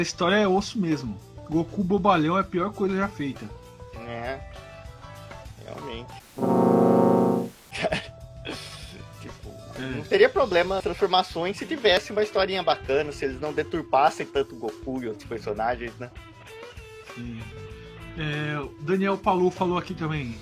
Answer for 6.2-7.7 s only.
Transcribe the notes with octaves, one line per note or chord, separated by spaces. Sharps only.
A2 C3 F#3 A#3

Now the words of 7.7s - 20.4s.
cara. tipo, É. não teria problema transformações se tivesse uma historinha bacana, se eles não deturpassem tanto o Goku e outros personagens, né? Sim. É, Daniel Palu falou aqui também.